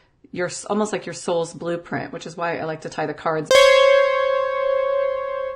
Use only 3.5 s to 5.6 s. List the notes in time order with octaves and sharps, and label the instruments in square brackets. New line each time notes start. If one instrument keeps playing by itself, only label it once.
[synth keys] C5 C#5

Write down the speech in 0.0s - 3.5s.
your almost like your soul's blueprint, which is why I like to tie the cards